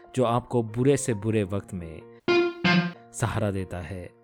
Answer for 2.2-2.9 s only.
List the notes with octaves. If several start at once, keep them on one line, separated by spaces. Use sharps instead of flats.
F4
F3